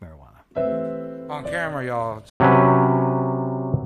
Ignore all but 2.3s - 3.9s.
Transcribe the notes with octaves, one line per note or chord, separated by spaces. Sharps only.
C3 F#3 C#4 B4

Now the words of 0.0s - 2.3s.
marijuana. On camera, y'all. It's